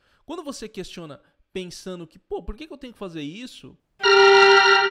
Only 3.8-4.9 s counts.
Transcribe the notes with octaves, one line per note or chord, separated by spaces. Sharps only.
G4 A#5 F6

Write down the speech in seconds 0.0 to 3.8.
Quando você questiona pensando que, pô, por que, eu tenho que fazer isso?